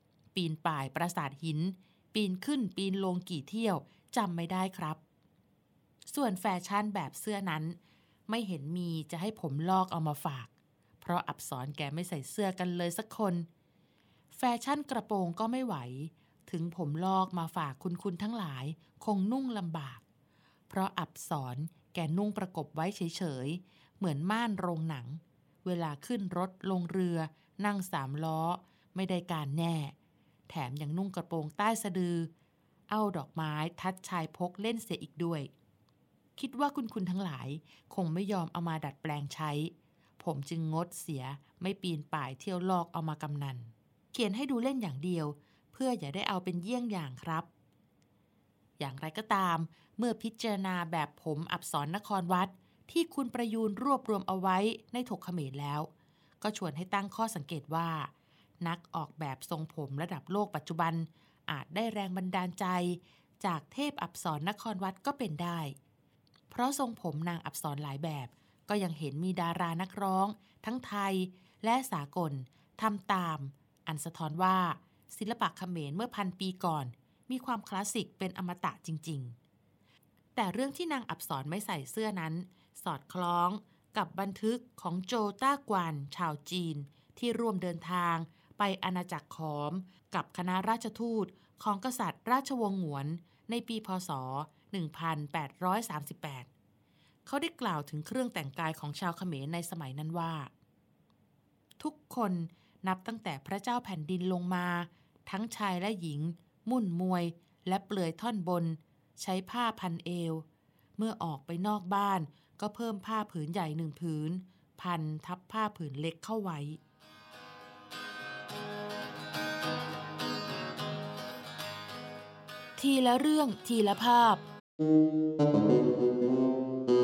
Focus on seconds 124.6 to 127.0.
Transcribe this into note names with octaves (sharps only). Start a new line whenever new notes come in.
D#3
D3
G#2
B2
B2
B2
C3
B2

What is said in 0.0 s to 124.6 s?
ปีนป่ายปราสาทหินปีนขึ้นปีนลงกี่เที่ยวจำไม่ได้ครับส่วนแฟชั่นแบบเสื้อนั้นไม่เห็นมีจะให้ผมลอกเอามาฝากเพราะอับสรแกไม่ใส่เสื้อกันเลยสักคนแฟชั่นกระโปรงก็ไม่ไหวถึงผมลอกมาฝากคุณคุณทั้งหลายคงนุ่งลำบากเพราะอับสรแกนุ่งประกบไว้เฉยๆ เหมือนม่านโรงหนังเวลาขึ้นรถลงเรือนั่งสามล้อไม่ได้การแน่แถมยังนุ่งกระโปรงใต้สะดือเอาดอกไม้ทัดชายพกเล่นเสียอีกด้วยคิดว่าคุณคุณทั้งหลายคงไม่ยอมเอามาดัดแปลงใช้ผมจึงงดเสียไม่ปีนป่ายเที่ยวลอกเอามากำนันเขียนให้ดูเล่นอย่างเดียวเพื่ออย่าได้เอาเป็นเยี่ยงอย่างครับอย่างไรก็ตามเมื่อพิจารณาแบบผมอับสรนครวัดที่คุณประยูนรวบรวมเอาไว้ในถกเขมรแล้วก็ชวนให้ตั้งข้อสังเกตว่านักออกแบบทรงผมระดับโลกปัจจุบันอาจได้แรงบันดาลใจจากเทพอับสรนครวัดก็เป็นได้เพราะทรงผมนางอับสรหลายแบบก็ยังเห็นมีดารานักร้องทั้งไทยและสากลทำตามอันสะท้อนว่าศิลปะเขมรเมื่อพันปีก่อนมีความคลาสสิกเป็นอมตะจริงๆ แต่เรื่องที่นางอับสรไม่ใส่เสื้อนั้นสอดคล้องกับบันทึกของโจต้ากวนชาวจีนที่ร่วมเดินทางไปอาณาจักรขอมกับคณะราชทูตของกษัตริย์ราชวงศ์หวนในปีพศ 1838 เขาได้กล่าวถึงเครื่องแต่งกายของชาวเขมรในสมัยนั้นว่า ทุกคนนับตั้งแต่พระเจ้าแผ่นดินลงมาทั้งชายและหญิงมุ่นมวยและเปลือยท่อนบนใช้ผ้าพันเอวเมื่อออกไปนอกบ้านก็เพิ่มผ้าผืนใหญ่หนึ่งผืนพันทับผ้าผืนเล็กเข้าไว้ทีละเรื่องทีละภาพ